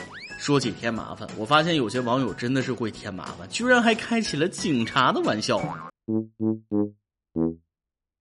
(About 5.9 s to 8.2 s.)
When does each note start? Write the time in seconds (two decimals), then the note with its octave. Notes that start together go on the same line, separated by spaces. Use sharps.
6.08 A2
6.40 A2
6.71 G#2
7.36 E2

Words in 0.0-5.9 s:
说起添麻烦，我发现有些网友真的是会添麻烦，居然还开起了警察的玩笑。